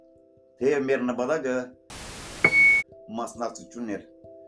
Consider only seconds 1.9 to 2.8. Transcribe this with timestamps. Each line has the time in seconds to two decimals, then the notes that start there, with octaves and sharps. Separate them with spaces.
2.44 C#7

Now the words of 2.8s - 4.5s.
մասնակցությունն էր։